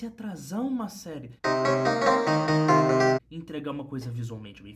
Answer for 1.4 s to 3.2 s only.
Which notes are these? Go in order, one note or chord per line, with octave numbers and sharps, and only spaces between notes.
C3 D#4
C3 C#4
A#3 D#4
C#4
A#3 C4
D#3 D#4
D#3 D#4
C3 F4
C3
G4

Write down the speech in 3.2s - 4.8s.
e entregar uma coisa visualmente bem